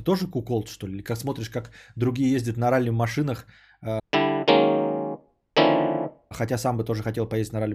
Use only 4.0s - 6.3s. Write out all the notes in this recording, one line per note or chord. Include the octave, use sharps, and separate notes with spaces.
D3 G3 E4
D#3 F#3 G#3 A#3 C#4
D3 D#3 F3 A#3 C#4 E4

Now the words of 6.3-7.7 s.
хотя сам бы тоже хотел поездить на ралли